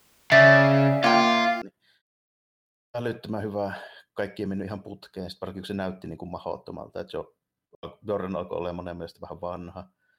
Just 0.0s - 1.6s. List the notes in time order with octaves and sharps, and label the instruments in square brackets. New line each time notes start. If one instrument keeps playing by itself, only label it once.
[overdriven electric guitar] C#3 [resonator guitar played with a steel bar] D5 [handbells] E5
[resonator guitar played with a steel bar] A#3 G5 [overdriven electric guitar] F4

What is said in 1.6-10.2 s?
Niin älyttömän hyvä. Kaikki ei mennyt ihan putkeen, sitten varsinkin se näytti niin kuin mahdottomalta, että Jordan alkoi olemaan monen mielestä vähän vanha.